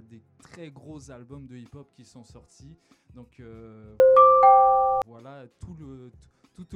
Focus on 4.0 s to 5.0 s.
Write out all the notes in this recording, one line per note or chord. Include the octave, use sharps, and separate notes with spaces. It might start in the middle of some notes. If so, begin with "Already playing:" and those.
Already playing: C5
D6
G5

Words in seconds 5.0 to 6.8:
voilà, tout,